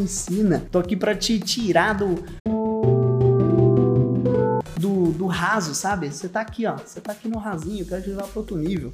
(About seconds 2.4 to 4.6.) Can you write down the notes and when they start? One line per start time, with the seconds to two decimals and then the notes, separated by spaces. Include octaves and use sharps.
2.46 A3 A4
2.65 A3
2.83 B2 G4
3.03 B2
3.21 B2 G4
3.40 G3 E4
3.50 F4
3.58 B2 G4
3.77 B3
3.96 C3
4.15 G3
4.26 B4
4.34 C3 A4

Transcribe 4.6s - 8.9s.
do, do raso, sabe? Você tá aqui, ó. Você tá aqui no rasinho, eu quero te levar para outro nível.